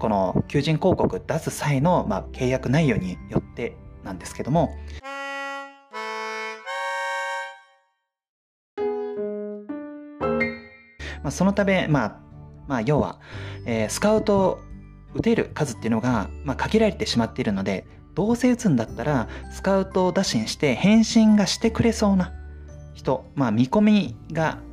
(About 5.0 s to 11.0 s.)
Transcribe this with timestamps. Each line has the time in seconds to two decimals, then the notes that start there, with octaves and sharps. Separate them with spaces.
5.03 C#4
5.94 A3 B4
6.67 C#5 G5 A#5
8.78 B3 G#4
9.17 G#3
9.69 D4
10.20 D#2 A#3 G#4 C5 E6
10.40 A#6 C7 D7